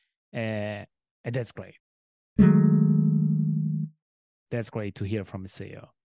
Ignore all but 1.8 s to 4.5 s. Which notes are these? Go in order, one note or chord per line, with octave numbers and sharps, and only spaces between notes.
D#3 F#3 G#3 A3